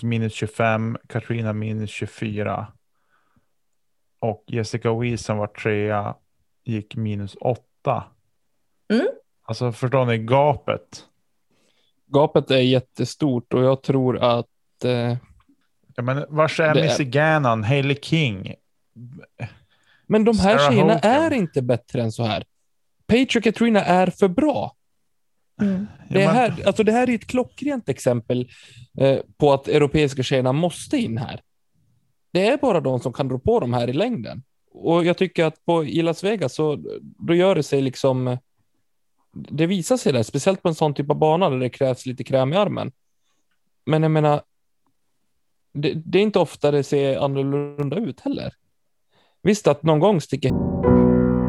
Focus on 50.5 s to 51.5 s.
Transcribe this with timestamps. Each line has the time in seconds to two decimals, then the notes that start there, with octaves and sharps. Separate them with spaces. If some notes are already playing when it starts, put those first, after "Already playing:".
Already playing: F#1 E2 C3 D#3 F#3
50.83 B1 B2 F#3 B4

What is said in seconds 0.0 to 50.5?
minus 25, Katrina minus 24 och Jessica Weiss som var trea gick minus 8. Mm. Alltså förstår ni gapet? Gapet är jättestort och jag tror att eh, Ja, men vars är Det är- Missy Gannon, Hailey King? Men de här Sarah tjejerna Hogan. är inte bättre än så här. Och Katrina är för bra. Mm. Det, här, alltså det här är ett klockrent exempel eh, på att europeiska tjejerna måste in här. Det är bara de som kan rå på de här i längden. Och jag tycker att på, i Las Vegas så då gör det sig liksom... Det visar sig där, speciellt på en sån typ av bana där det krävs lite kräm i armen. Men jag menar, det, det är inte ofta det ser annorlunda ut heller. Visst att någon gång sticker